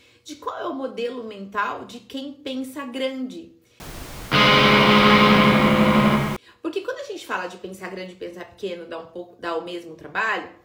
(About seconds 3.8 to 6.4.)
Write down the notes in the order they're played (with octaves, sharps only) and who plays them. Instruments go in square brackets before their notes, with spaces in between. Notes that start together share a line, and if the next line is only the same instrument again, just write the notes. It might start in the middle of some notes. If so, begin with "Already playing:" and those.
[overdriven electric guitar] D2 G#3